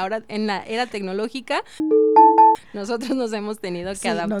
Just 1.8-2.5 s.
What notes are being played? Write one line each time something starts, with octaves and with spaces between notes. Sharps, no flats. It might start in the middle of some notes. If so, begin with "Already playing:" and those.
Already playing: D#4
A4
E4 A5
A5